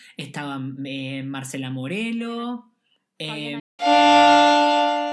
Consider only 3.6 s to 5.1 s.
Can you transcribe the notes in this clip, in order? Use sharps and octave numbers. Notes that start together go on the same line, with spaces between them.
D4 F5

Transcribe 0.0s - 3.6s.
estaba eh, Marcela Morelo, Fabiana